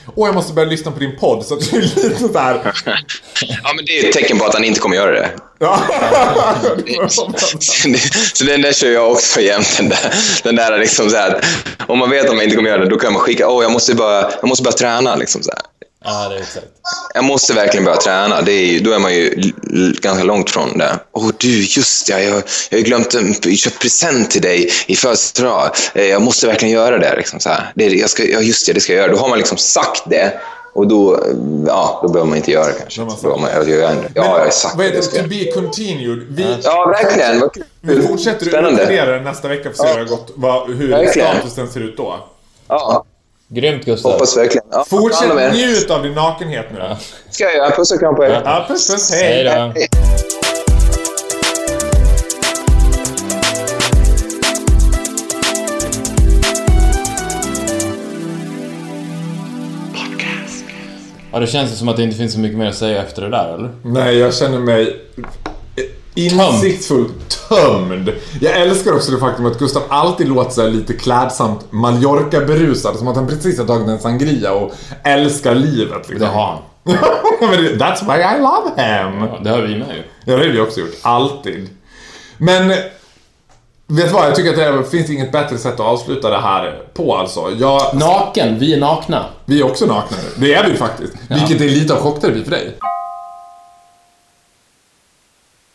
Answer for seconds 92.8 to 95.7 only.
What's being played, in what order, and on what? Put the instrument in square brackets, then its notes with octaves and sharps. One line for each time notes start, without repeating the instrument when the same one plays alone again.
[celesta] F5 G5 C6 D#6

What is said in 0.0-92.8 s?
Åh, jag måste börja lyssna på din podd. Så att det är lite sådär... Ja, men det är ett tecken på att han inte kommer göra det. Ja. så den där kör jag också jämt. Den där, den där liksom så här, om man vet att man inte kommer göra det, då kan man skicka åh, jag måste bara, jag måste börja träna. Liksom så här. Ja, det är exakt. Jag måste verkligen börja träna. Det är, ju- då är man ju ganska långt från det. Åh du, just ja, jag, jag har glömt att köpa present till dig i födelsedag. Eh, Jag måste verkligen göra det. Liksom, så här. det jag ska, ja, just det, det ska jag göra. Då har man liksom sagt det. Och då, eh, ja, då behöver man inte göra det kanske. Då man jag, jag, ja, jag har sagt Vad det. det. To be continued. Vi, Ja, verkligen. Vi fortsätter att utvärdera nästa vecka för att se hur, det har gått, vad, hur Verkligen. statusen ser ut då. Ja, Grymt Gustav. hoppas verkligen. Ja, Fortsätt njut av din nakenhet nu. ska jag göra. Puss och kram på er. Ja, puss puss, Hej då. Ja, det känns som att det inte finns så mycket mer att säga efter det där, eller? Nej, jag känner mig insiktsfullt tömd. Jag älskar också det faktum att Gustav alltid låter här lite klädsamt Mallorca-berusad. Som att han precis har tagit en sangria och älskar livet. Liksom. Det har han. That's why I love him. Ja, det har vi med ju. Ja, det har vi också gjort. Alltid. Men... Vet du vad? Jag tycker att det finns inget bättre sätt att avsluta det här på alltså. Jag, Naken, vi är nakna. vi är också nakna nu. Det är vi faktiskt. Vilket är lite av chockterapi för dig.